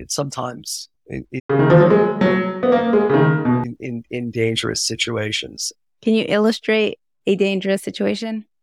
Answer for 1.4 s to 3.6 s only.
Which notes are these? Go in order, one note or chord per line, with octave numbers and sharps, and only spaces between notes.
C#3
D#3
F3
F#3
G#3
F#3
B3
A#3
G#3
C#3
D#3
B2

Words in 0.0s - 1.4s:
It's sometimes in,